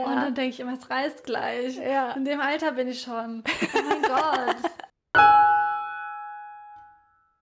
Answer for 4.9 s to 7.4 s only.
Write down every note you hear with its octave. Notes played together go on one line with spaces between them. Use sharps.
G#5 E6 F#6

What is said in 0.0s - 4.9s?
Und dann denke ich immer, es reißt gleich. Ja. In dem Alter bin ich schon. Oh mein Gott.